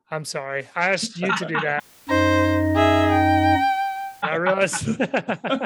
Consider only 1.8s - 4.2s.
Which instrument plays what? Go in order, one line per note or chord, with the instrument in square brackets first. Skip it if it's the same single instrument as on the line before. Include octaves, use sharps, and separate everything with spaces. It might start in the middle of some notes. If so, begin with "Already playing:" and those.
[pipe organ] F#2 D#4 D#5 [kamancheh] C5
[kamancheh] G#4 E5
G5